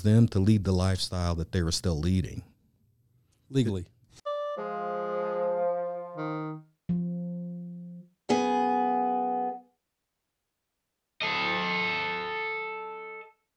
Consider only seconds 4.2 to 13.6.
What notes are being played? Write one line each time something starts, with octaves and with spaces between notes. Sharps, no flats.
D5
F3 G#3
D#3
F3
F#2 B3 G#4
A4 D#5